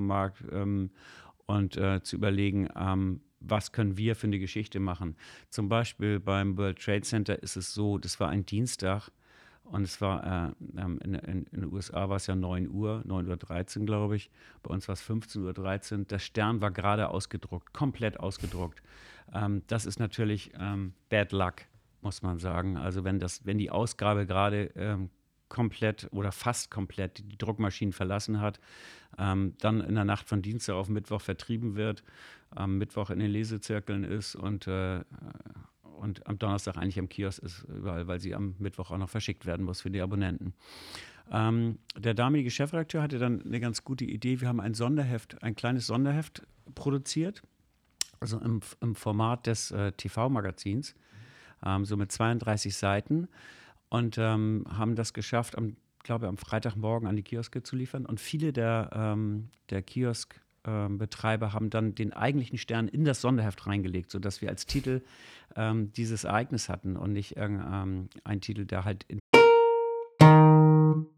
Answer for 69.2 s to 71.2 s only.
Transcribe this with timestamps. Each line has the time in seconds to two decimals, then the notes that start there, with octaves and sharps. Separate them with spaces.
69.34 A#4
70.21 D#3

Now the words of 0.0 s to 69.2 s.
dem Markt ähm, und äh, zu überlegen, ähm, was können wir für eine Geschichte machen. Zum Beispiel beim World Trade Center ist es so, das war ein Dienstag und es war äh, ähm, in, in, in, den USA war es ja 9 Uhr, 9.13 Uhr, glaube ich. Bei uns war es 15.13 Uhr. Der Stern war gerade ausgedruckt, komplett ausgedruckt. Ähm, das ist natürlich ähm, Bad Luck muss man sagen. Also wenn das, wenn die Ausgabe gerade ähm, komplett oder fast komplett die Druckmaschinen verlassen hat, ähm, dann in der Nacht von Dienstag auf Mittwoch vertrieben wird, am Mittwoch in den Lesezirkeln ist und, äh, und am Donnerstag eigentlich am Kiosk ist, überall, weil sie am Mittwoch auch noch verschickt werden muss für die Abonnenten. Ähm, der damalige Chefredakteur hatte dann eine ganz gute Idee. Wir haben ein Sonderheft, ein kleines Sonderheft produziert, also im, im Format des äh, TV-Magazins, ähm, so mit 32 Seiten und ähm, haben das geschafft, am, glaube am Freitagmorgen an die Kioske zu liefern. Und viele der, ähm, der Kiosk- ähm, haben dann den eigentlichen Stern in das Sonderheft reingelegt, sodass wir als Titel ähm, dieses Ereignis hatten und nicht ähm, ein Titel, der halt in